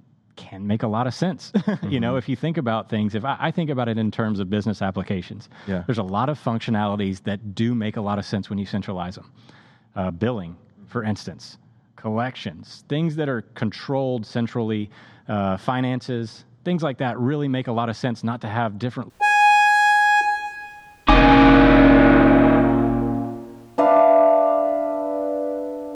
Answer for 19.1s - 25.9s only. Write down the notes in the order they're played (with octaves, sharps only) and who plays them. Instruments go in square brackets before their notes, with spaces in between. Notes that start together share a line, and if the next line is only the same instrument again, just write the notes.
[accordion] G#5
[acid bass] F1 [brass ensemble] A#2 [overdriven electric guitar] E3 D#4 [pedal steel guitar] C#4 G#5 D6
[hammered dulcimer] D4 B4 E5 F5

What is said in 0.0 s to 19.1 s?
can make a lot of sense. mm-hmm. You know, mm-hmm. if you think about things, if I, I, think about it in terms of business applications, yeah. there's a lot of functionalities that do make a lot of sense when you centralize them. Uh, billing, for instance, collections, things that are controlled centrally, uh, finances, things like that really make a lot of sense not to have different